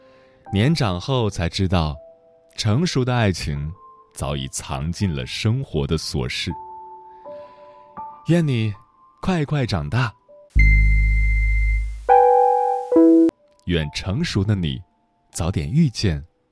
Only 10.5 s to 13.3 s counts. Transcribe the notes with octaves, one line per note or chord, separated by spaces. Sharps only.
G#1 C7
B4 G5 G#5
E4 B4